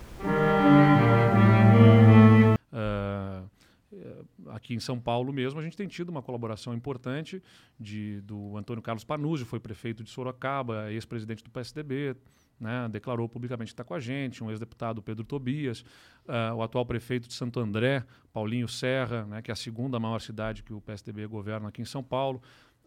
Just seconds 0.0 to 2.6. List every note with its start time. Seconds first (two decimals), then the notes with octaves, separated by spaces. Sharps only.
0.24 D#3 G3
0.61 D3
0.98 A#2
1.35 A2 G3
1.71 A#3
2.09 A3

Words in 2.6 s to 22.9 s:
eh, aqui em São Paulo mesmo, a gente tem tido uma colaboração importante de, do Antônio Carlos Panuzzi, foi prefeito de Sorocaba, ex-presidente do PSDB, né, declarou publicamente que está com a gente, um ex-deputado Pedro Tobias, ah, o atual prefeito de Santo André, Paulinho Serra, né, que é a segunda maior cidade que o PSDB governa aqui em São Paulo,